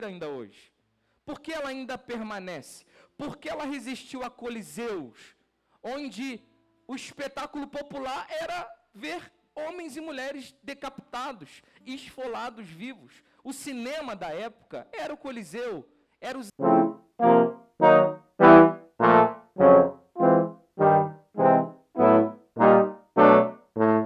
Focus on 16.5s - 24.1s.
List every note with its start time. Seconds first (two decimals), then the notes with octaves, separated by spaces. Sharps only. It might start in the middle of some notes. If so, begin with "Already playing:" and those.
16.60 C#3 F3 A3 C4 E4
17.20 C3 F3 A#3
17.79 D#3 F#3 A#3 D#4
18.38 E3 G3 B3 E4
18.98 A#2 F3 A3
19.58 F2 C#3 F#3
20.18 E3 G#3 C4 F4
20.77 G2 D#3 G3
21.37 C3 E3 G#3 C4 D#4
21.97 A2 F#3 B3 E4
22.56 A#2 G3 A#3 D#4
23.16 B2 F#3 A3 D4
23.75 A2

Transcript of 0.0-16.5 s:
ainda hoje. Por que ela ainda permanece? Porque ela resistiu a coliseus, onde o espetáculo popular era ver homens e mulheres decapitados, esfolados vivos. O cinema da época era o Coliseu, eram os